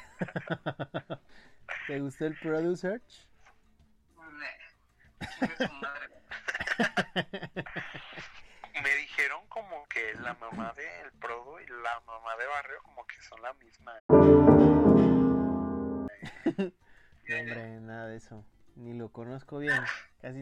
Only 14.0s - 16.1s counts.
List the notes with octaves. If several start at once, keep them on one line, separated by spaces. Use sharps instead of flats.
F2 D3 G3 D4
D#2 D#3 A#3 D4 G4
C3 F3 G#3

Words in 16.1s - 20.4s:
¿eh? No, hombre, nada de eso. Ni lo conozco bien. Casi